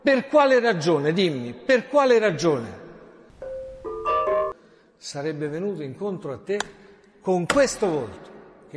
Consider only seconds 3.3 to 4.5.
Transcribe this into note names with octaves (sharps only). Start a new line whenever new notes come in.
C5
F4 A4
A#4 C5 D#5 B5 D6
G4 D#5 C6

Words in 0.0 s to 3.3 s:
per quale ragione, dimmi, per quale ragione